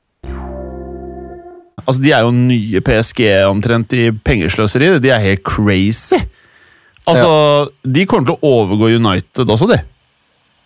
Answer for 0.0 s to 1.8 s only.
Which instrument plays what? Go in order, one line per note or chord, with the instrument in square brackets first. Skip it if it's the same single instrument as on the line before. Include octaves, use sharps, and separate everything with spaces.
[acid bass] C2 [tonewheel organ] F4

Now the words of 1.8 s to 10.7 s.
Altså De er jo nye PSG omtrent i pengesløseri. De er helt crazy. Altså, De kommer til å overgå United også, de.